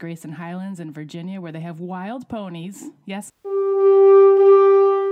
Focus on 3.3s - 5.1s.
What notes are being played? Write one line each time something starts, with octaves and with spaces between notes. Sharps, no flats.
G4
G4
G4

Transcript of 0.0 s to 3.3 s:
Grayson Highlands in Virginia where they have wild ponies. Yes,